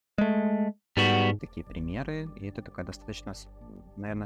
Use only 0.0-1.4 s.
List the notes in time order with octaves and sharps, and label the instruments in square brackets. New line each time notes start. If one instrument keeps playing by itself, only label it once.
[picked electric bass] G#3 A3
[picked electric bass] G#2 [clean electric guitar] G3 B3 F#4